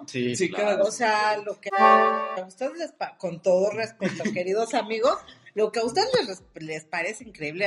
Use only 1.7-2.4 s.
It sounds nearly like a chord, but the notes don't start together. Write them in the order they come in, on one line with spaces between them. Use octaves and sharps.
G4 D5 A3 C#5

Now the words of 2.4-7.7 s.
a ustedes les pa- con todo respeto, queridos amigos, lo que a ustedes les, les parece increíble,